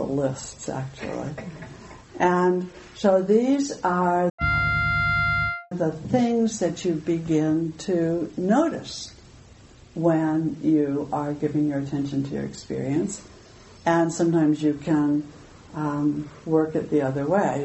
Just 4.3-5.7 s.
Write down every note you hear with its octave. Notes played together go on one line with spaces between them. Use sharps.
G#1 D2 F5